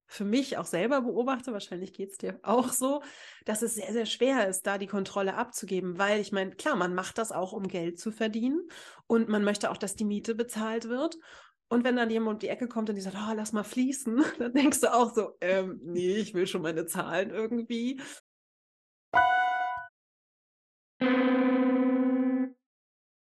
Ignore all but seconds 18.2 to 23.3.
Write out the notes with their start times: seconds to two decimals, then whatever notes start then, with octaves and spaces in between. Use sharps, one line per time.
19.14 F5 F#5 B5 F#6
21.01 B3 C4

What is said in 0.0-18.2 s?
für mich auch selber beobachte, wahrscheinlich geht's dir auch so, dass es sehr, sehr schwer ist, da die Kontrolle abzugeben, weil ich meine, klar, man macht das auch, um Geld zu verdienen und man möchte auch, dass die Miete bezahlt wird. Und wenn dann jemand um die Ecke kommt und die sagt, oh, lass mal fließen, dann denkst du auch so, ähm, nee, ich will schon meine Zahlen irgendwie